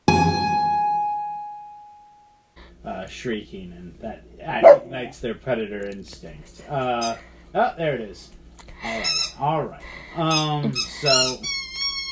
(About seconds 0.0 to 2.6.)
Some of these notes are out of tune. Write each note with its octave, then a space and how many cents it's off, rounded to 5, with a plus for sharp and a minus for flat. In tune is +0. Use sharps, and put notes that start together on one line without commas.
G#5 +5